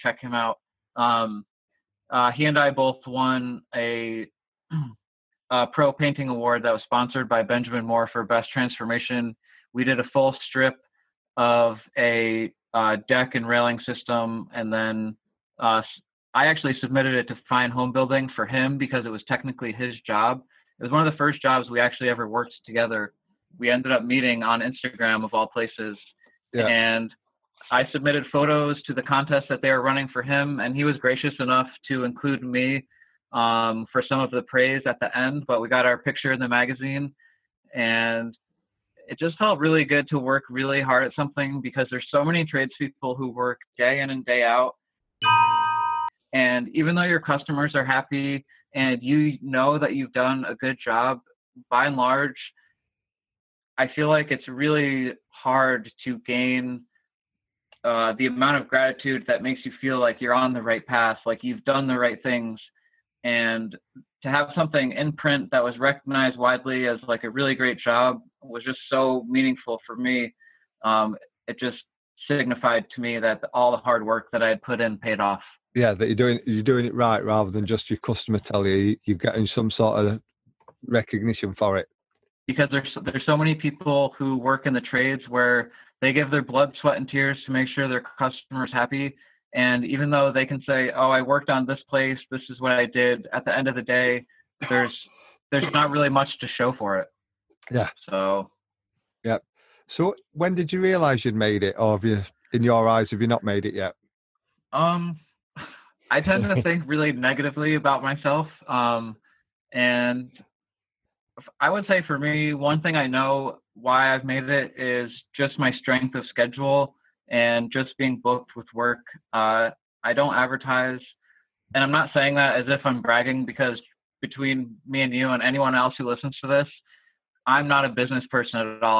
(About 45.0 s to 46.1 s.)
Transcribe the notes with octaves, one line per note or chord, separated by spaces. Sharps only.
A#5 B5 D#6 G6 D#7 F#7